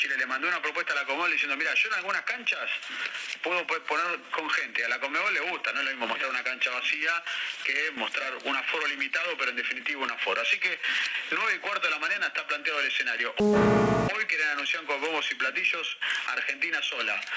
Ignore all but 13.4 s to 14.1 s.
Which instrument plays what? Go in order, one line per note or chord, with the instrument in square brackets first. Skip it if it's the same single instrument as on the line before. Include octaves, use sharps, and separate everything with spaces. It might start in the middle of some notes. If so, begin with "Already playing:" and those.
Already playing: [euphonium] G#3
[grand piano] C2 A#2 F3 A3 D4